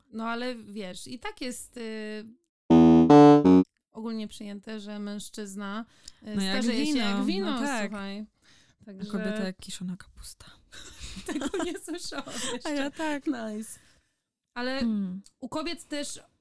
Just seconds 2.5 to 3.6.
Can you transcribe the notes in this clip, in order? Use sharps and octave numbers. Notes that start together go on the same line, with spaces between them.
E2
D3
F#2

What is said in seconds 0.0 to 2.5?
No ale wiesz, i tak jest y,